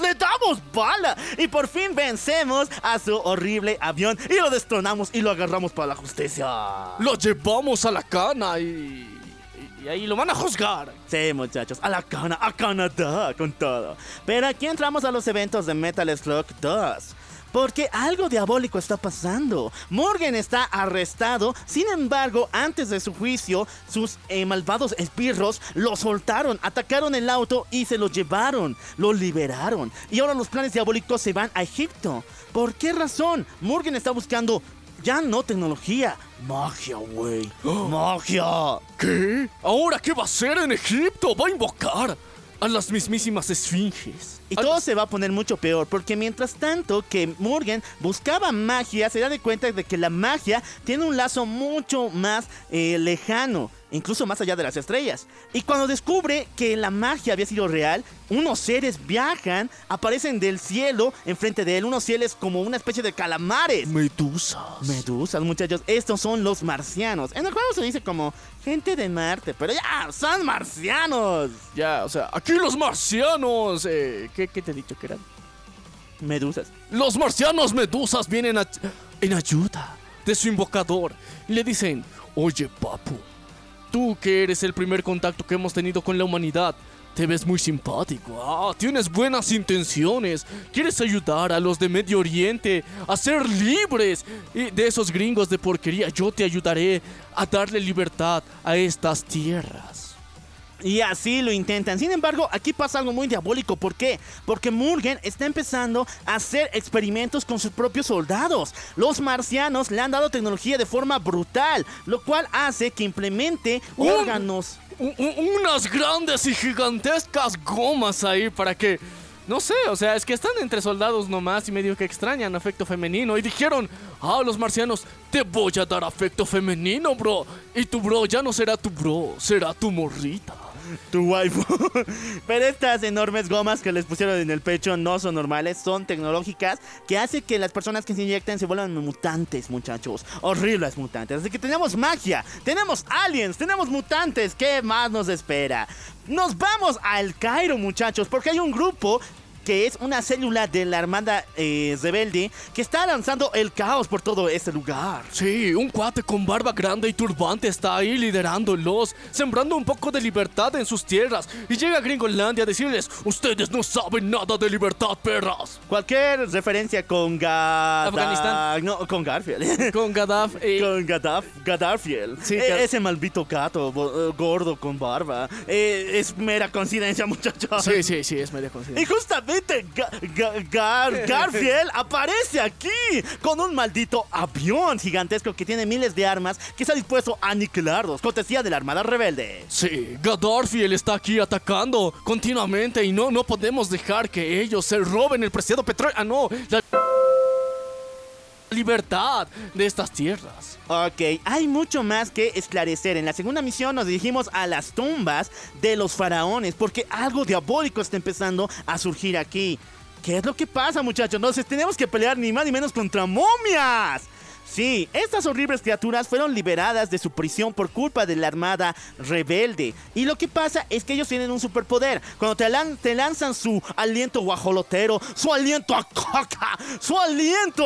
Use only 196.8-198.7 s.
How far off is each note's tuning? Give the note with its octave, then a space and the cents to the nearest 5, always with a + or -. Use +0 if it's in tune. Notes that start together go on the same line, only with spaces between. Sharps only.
C5 +0 E5 +0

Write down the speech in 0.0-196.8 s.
Le damos bala. Y por fin vencemos a su horrible avión. Y lo destronamos y lo agarramos para la justicia. Lo llevamos a la cana y, y, ahí lo van a juzgar. Sí, muchachos, a la cana, a Canadá, con todo. Pero aquí entramos a los eventos de Metal Slug 2. Porque algo diabólico está pasando. Morgan está arrestado. Sin embargo, antes de su juicio, sus eh, malvados espirros lo soltaron, atacaron el auto y se lo llevaron. Lo liberaron. Y ahora los planes diabólicos se van a Egipto. ¿Por qué razón? Morgan está buscando ya no tecnología, magia, güey. Magia. ¿Qué? ¿Ahora qué va a hacer en Egipto? Va a invocar a las mismísimas esfinges. Y A todo se va a poner mucho peor, porque mientras tanto que Morgan buscaba magia, se da de cuenta de que la magia tiene un lazo mucho más eh, lejano, incluso más allá de las estrellas. Y cuando descubre que la magia había sido real, unos seres viajan, aparecen del cielo enfrente de él, unos seres como una especie de calamares. Medusas. Medusas, muchachos, estos son los marcianos. En el juego se dice como gente de Marte, pero ya, son marcianos. Ya, o sea, aquí los marcianos. eh, ¿qué, qué te he dicho que eran? Medusas. Los marcianos medusas vienen a- en ayuda de su invocador. Le dicen, oye papu, tú que eres el primer contacto que hemos tenido con la humanidad, te ves muy simpático. Ah, tienes buenas intenciones. Quieres ayudar a los de Medio Oriente a ser libres y de esos gringos de porquería. Yo te ayudaré a darle libertad a estas tierras. Y así lo intentan. Sin embargo, aquí pasa algo muy diabólico. ¿Por qué? Porque Morgan está empezando a hacer experimentos con sus propios soldados. Los marcianos le han dado tecnología de forma brutal, lo cual hace que implemente Un- órganos. unas grandes y gigantescas gomas ahí para que. No sé, o sea, es que están entre soldados nomás y medio que extrañan afecto femenino. Y dijeron, ah, los marcianos, te voy a dar afecto femenino, bro. Y tu bro ya no será tu bro, será tu morrita. Tu waifu. Pero estas enormes gomas que les pusieron en el pecho no son normales, son tecnológicas que hace que las personas que se inyectan se vuelvan mutantes, muchachos. Horribles mutantes. Así que tenemos magia, tenemos aliens, tenemos mutantes. ¿Qué más nos espera? Nos vamos al Cairo, muchachos, porque hay un grupo que es una célula de la Armada eh, Rebelde que está lanzando el caos por todo este lugar. Sí, un cuate con barba grande y turbante está ahí liderándolos, sembrando un poco de libertad en sus tierras. Y llega a Gringolandia a decirles, ustedes no saben nada de libertad, perras. Cualquier referencia con Gaddafi. Afganistán. No, con Garfield. Con Gaddafi. eh, Con Gaddafi, Gaddafiel. Sí, Gad- ese maldito gato eh, gordo con barba. Eh, es mera coincidencia, muchachos. Sí, sí, sí, es media Y coincidencia. justamente Gar- Garfield aparece aquí con un maldito avión gigantesco que tiene miles de armas que está dispuesto a aniquilarlos, cortesía de la Armada Rebelde. Sí, Gadorfiel está aquí atacando continuamente y no, no podemos dejar que ellos se roben el preciado petróleo. Ah, no, la